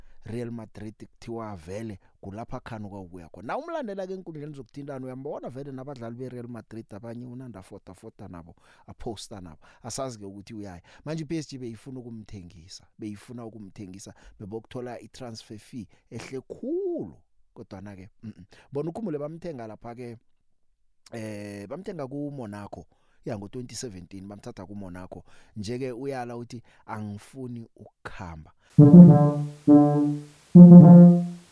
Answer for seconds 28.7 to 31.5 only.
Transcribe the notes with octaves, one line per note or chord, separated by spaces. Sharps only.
D3
F3
D3
D3
F3
F3
D3
F3